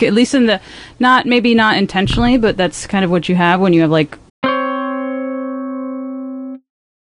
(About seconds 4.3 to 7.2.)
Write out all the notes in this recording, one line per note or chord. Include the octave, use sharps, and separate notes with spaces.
C4 C5 C#5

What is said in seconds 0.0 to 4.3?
At least in the not maybe not intentionally, but that's kind of what you have when you have like